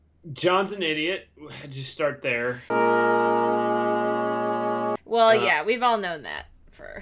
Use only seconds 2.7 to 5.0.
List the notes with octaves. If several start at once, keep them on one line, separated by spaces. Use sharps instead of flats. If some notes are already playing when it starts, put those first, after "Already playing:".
Already playing: A#2 G#3 C#4 A#4
C#5